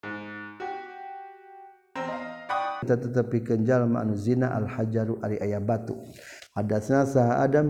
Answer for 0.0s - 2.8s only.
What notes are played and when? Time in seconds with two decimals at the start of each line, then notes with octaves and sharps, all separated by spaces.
0.03 G#2
0.60 F#4 G4
1.95 E2 C4 A#5
2.08 D#5 F5
2.49 D5 F#5 G5 B5 C#6 D#6